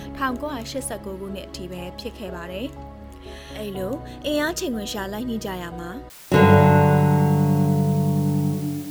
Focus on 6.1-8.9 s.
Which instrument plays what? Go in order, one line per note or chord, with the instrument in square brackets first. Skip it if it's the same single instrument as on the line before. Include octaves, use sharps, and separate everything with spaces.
[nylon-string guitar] G2 D3 F#3